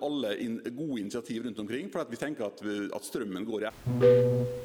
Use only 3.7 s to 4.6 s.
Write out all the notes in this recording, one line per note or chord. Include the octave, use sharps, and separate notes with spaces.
B2 A#3 B3
G4 B4